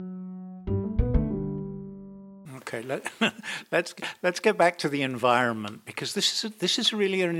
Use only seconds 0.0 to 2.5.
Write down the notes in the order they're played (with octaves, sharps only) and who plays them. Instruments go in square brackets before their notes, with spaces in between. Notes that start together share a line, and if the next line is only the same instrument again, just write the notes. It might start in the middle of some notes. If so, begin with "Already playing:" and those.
Already playing: [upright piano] F#3
[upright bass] G2 [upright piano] G3
[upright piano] A3
[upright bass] B2 [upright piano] B3
[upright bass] D3 [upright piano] A3
[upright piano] G3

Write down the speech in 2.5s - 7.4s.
Okay let, let's let's get back to the environment because this is a, this is really an